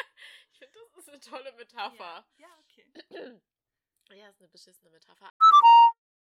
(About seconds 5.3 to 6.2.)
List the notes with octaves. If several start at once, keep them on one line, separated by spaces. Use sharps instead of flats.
E6
D6
A#5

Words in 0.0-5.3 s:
ich finde, das ist eine tolle Metapher. Ja, ja okay. ja, ist eine beschissene Metapher.